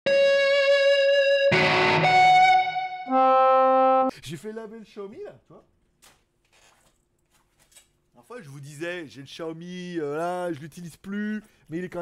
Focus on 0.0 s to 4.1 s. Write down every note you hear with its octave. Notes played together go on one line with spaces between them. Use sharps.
C#5
D#3 F#4
F#5
C4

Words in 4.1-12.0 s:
J'ai fait laver le Xiaomi là, tu vois. Je vous disais, j'ai le Xiaomi, euh, là, je l'utilise plus, mais il est quand